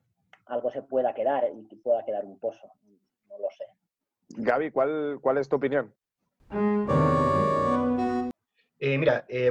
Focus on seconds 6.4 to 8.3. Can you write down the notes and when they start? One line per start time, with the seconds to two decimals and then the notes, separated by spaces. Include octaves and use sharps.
6.53 G#3
6.88 E2 C3 D#3 C#5 D5
7.29 F#2 D#3 G#3
7.62 B3
7.98 F#4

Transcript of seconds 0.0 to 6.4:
algo se pueda quedar y que pueda quedar un pozo. No lo sé. Gaby, ¿cuál, cuál es tu opinión?